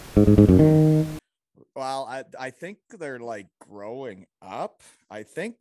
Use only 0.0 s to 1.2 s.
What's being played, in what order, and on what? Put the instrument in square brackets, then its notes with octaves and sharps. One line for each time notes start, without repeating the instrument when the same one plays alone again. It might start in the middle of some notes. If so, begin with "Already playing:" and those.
[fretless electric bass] G#2
G#2
G#2
F#2
D#3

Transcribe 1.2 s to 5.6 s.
Well, I I think they're like growing up. I think.